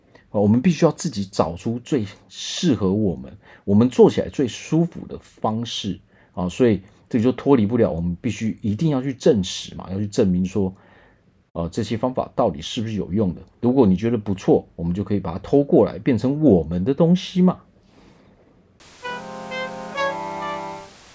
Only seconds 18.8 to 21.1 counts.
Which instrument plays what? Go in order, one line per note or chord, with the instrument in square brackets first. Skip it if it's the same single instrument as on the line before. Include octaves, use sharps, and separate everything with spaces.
[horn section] C3 F3 G#3 B4
C5
G2 E3 G3 C#5
D5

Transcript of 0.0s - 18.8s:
啊，我们必须要自己找出最适合我们，我们做起来最舒服的方式啊，所以。这就脱离不了，我们必须一定要去证实嘛，要去证明说，呃，这些方法到底是不是有用的。如果你觉得不错，我们就可以把它偷过来，变成我们的东西嘛。